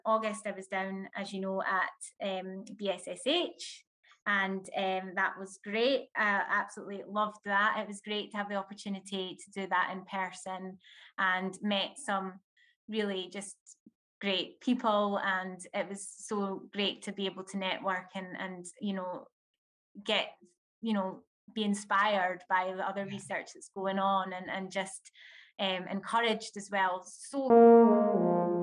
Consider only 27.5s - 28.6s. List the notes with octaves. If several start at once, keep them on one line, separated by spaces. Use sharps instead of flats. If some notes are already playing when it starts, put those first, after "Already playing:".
Already playing: A#3
G#3
F3